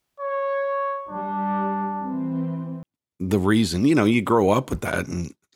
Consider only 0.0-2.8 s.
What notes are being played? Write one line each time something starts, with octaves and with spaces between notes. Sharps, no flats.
C#5
G3 D4
E3 C4